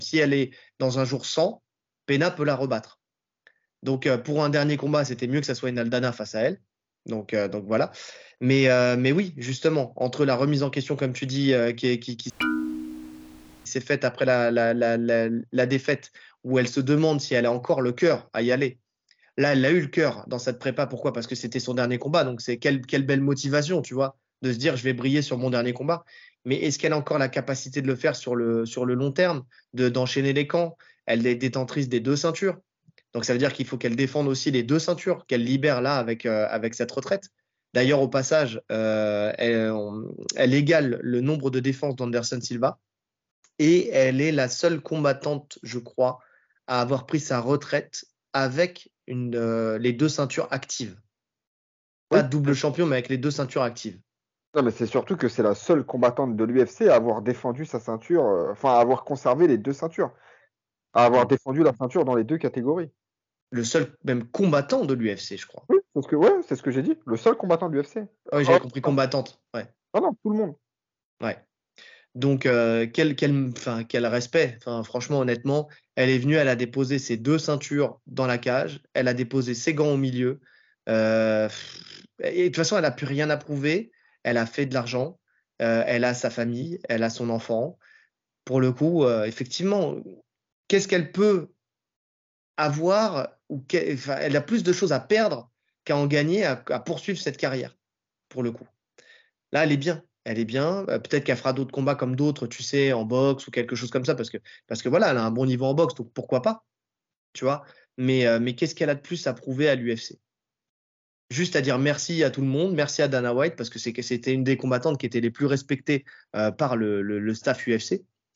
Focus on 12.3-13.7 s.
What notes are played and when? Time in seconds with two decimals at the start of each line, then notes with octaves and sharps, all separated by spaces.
12.40 B3 D#4 F6 F#6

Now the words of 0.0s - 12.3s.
Si elle est dans un jour sans, Pena peut la rebattre. Donc, euh, pour un dernier combat, c'était mieux que ça soit une Aldana face à elle. Donc, euh, donc voilà. Mais, euh, mais oui, justement, entre la remise en question, comme tu dis, qui, qui,